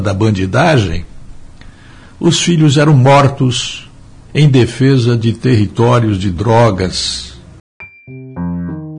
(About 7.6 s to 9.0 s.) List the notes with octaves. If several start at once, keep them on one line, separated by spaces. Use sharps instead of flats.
D7
C3
F2
D#3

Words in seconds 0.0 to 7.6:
da bandidagem, os filhos eram mortos em defesa de territórios de drogas,